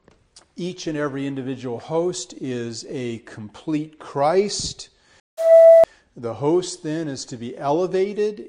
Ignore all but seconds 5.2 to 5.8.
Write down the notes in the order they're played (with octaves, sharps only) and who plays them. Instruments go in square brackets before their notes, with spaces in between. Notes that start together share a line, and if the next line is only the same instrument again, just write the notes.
[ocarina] E5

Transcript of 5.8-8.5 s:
the host then is to be elevated